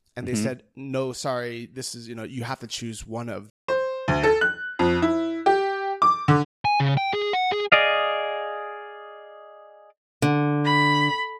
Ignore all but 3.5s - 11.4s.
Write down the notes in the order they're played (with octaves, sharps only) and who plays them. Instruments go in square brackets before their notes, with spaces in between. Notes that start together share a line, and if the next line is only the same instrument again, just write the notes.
[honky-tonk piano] C5
D2
A4
F#6
F2
E4
G4
D6
D3
[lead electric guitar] G#5
C#3
G5
G#4
F#5
G#4
[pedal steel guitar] G#4 D5 D#5 F5
[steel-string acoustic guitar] D3
[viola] B5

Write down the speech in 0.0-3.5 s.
and they said no sorry this is you know you have to choose one of